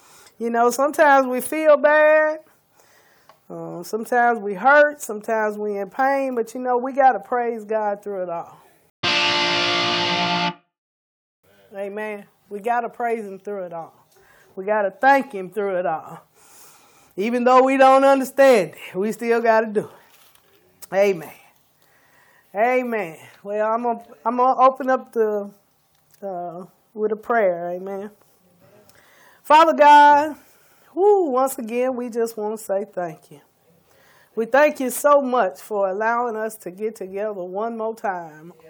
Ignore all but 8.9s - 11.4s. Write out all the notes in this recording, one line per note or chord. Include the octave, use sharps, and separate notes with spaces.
F3 D4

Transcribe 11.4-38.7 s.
Amen. We got to praise Him through it all. We got to thank Him through it all. Even though we don't understand it, we still got to do it. Amen. Amen. Well, I'm gonna I'm gonna open up the uh, with a prayer. Amen. Father God, whoo, once again we just want to say thank you. We thank you so much for allowing us to get together one more time